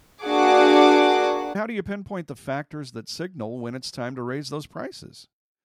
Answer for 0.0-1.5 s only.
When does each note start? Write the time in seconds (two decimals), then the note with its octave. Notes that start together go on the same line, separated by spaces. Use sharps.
0.23 A#3 D4 F#4 G#4 F#5 D6